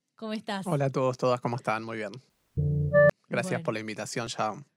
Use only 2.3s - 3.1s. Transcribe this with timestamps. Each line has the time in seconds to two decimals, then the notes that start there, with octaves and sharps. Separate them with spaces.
2.57 F2 D3 F3
2.94 D3 F3 D5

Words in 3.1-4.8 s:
Gracias Bueno. por la invitación ya.